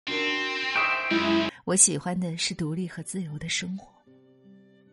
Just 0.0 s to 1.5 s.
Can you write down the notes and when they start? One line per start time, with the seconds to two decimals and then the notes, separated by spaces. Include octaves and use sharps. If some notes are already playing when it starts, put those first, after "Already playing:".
0.08 C4 D4 F#4 A#4
0.76 C5 E5 G5 C#6 D#6 G6
1.11 C#2 F#2 G#3 E4